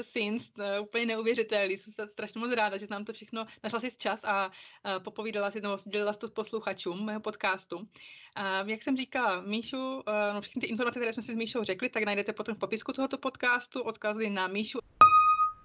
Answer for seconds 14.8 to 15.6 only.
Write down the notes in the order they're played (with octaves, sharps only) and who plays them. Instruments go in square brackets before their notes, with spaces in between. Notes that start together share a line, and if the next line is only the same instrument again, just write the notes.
[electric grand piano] D#6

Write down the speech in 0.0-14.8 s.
scenes, úplně neuvěřitelný, jsem strašně moc ráda, že nám to všechno našla si čas a, a popovídala si, nebo dělala to s posluchačům mého podcastu. A jak jsem říkala, Míšu, no všechny ty informace, které jsme si s Míšou řekli, tak najdete potom v popisku tohoto podcastu, odkazy na Míšu